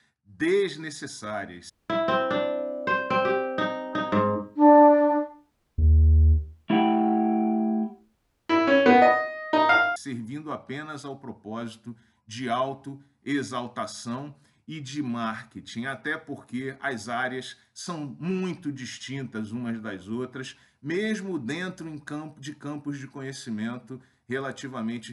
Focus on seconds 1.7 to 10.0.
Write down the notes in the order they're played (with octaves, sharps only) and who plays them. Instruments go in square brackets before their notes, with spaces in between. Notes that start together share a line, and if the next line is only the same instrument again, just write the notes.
[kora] E4
C4
D4
C5
C4
G4
D#4
D#4
G#2
[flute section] D4
[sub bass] D#2
[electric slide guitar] A3 E4 G4 F#5 G5
[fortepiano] E4
C#4
B3
D#5
D#4
F5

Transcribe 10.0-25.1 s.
servindo apenas ao propósito de autoexaltação e de marketing, até porque as áreas são muito distintas umas das outras, mesmo dentro campo, de campos de conhecimento relativamente